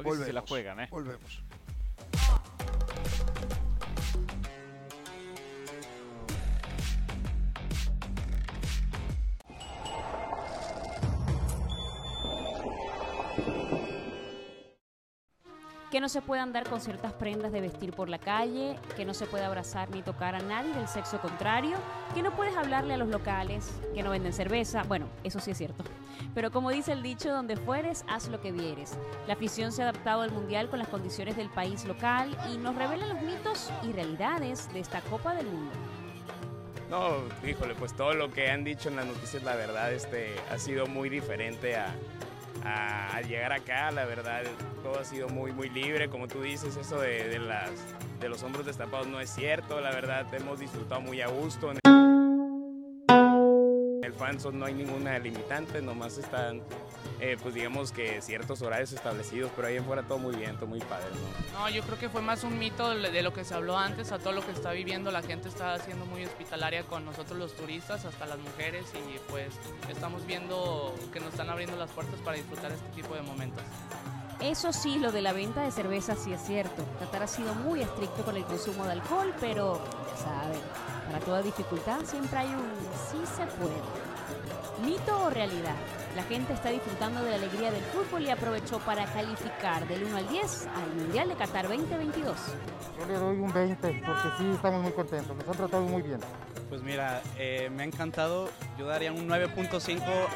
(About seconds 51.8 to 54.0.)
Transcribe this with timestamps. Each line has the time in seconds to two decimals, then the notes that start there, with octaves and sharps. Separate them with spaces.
51.85 C#4
53.09 B3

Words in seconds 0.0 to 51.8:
Volvemos. se la juegan, ¿eh? Volvemos. Que no se puede andar con ciertas prendas de vestir por la calle, que no se puede abrazar ni tocar a nadie del sexo contrario, que no puedes hablarle a los locales, que no venden cerveza, bueno, eso sí es cierto. Pero como dice el dicho, donde fueres, haz lo que vieres. La afición se ha adaptado al Mundial con las condiciones del país local y nos revela los mitos y realidades de esta Copa del Mundo. No, híjole, pues todo lo que han dicho en las noticias, la verdad, este, ha sido muy diferente a, a- llegar acá, la verdad, todo ha sido muy, muy libre, como tú dices, eso de, las, de los hombros destapados no es cierto, la verdad, hemos disfrutado muy a gusto, en